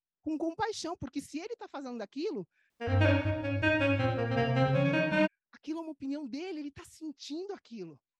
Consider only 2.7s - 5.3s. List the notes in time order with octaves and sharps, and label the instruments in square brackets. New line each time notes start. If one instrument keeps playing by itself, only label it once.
[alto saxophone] A#3
[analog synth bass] G2 [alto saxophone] C4
[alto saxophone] D#4
C#4
[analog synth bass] G#2 [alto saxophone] D#4
[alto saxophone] C#4
[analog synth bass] G#2 [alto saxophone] D#4
[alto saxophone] C#4
[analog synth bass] A#2 [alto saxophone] C4
[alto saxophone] A#3
C4
[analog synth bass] C3 [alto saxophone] A#3
[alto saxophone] C4
[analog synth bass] C#3
[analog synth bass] F3 [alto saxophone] C#4
[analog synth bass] D#3 [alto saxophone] C#4
[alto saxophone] D#4
[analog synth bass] G3 [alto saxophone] D#4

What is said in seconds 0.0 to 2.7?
com compaixão, porque se ele está fazendo aquilo,